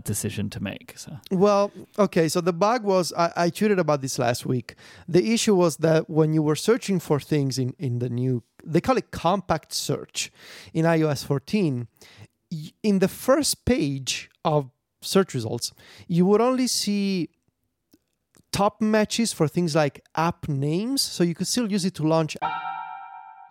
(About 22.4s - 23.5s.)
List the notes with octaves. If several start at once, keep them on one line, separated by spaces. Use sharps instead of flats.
F#5 G5 A5 A#5 E6 F6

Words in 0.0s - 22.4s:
decision to make. So. Well, okay, so the bug was I, I tweeted about this last week. The issue was that when you were searching for things in, in the new they call it compact search in iOS 14, in the first page of search results, you would only see top matches for things like app names, so you could still use it to launch